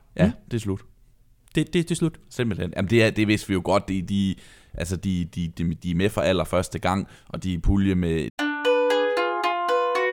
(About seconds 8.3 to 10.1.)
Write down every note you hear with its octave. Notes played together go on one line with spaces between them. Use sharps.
D4
B4
G#4
F4
F4
B4
F#4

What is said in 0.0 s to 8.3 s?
Ja, det er slut. Det, det, det er slut. Simpelthen. Jamen det, er, det vidste vi jo godt. De, de, altså de, de, de, de er med for allerførste gang, og de er, pulje med,